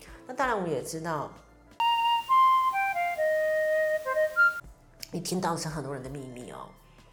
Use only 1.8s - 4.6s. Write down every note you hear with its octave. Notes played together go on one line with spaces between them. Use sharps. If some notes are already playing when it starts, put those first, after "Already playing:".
Already playing: A#5
C6
G5
F5
D#5
C5
D#5
F6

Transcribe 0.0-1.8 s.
那当然，我也知道，